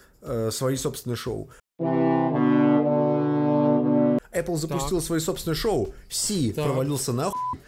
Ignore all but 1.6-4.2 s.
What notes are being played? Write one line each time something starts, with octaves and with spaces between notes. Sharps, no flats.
C3 E3
B2 D3
B2 D3
B2 D3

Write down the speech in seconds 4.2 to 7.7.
Apple запустил свои собственные шоу. Си Так. провалился нахуй.